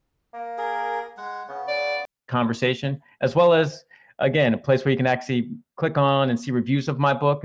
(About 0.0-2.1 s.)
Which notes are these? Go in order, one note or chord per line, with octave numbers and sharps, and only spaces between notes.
A#3
G#4 A#4
G#3 F#5
C#3 B3
C#3 D5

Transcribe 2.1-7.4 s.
conversation, as well as again, a place where you can actually click on and see reviews of my book,